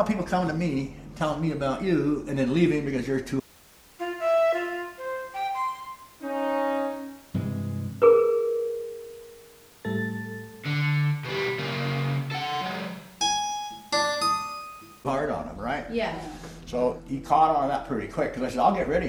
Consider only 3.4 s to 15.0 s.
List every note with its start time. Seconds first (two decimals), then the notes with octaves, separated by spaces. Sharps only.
3.99 F4
4.20 E5
4.54 F4
4.98 C5
5.34 G5
5.54 C6
6.22 C#4 D#4
7.34 G2 C3 E3 G#3
8.02 G#4 A#4 B4
9.85 A2 G3 A3 A4 A6
10.66 D3
11.25 B2 G3
11.59 C#3 A#3
12.31 A4 F#5
12.61 F#3 G#3
13.21 G#5
13.93 D4
14.22 D#6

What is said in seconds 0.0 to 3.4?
want people coming to me telling me about you and then leaving because you're too